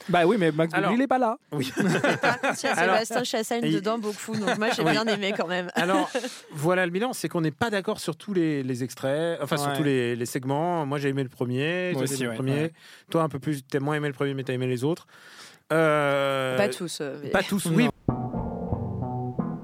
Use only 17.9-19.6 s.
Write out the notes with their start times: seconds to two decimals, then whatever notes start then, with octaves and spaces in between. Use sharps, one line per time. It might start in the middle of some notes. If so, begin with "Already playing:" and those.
18.08 B2 A#3
18.33 D1 B1 F3 A#3
18.72 F#2 A#2 D3
19.02 B2
19.38 E3 G#3 A#3 B3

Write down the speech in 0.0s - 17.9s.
Bah oui mais Max Alors- Boublil il est pas là. Oui. Sébastien Chassagne Et- dedans beaucoup, donc moi j'ai Oui. bien aimé quand même. Alors voilà le bilan, c'est qu'on n'est pas d'accord sur tous les, les extraits, enfin sur tous les, les segments. Moi j'ai aimé le premier, Moi toi, aussi, t'as aimé ouais, le premier. ouais. Toi un peu plus, t'as moins aimé le premier, mais t'as aimé les autres. Euh, Pas tous. euh, mais- Pas tous, oui Non.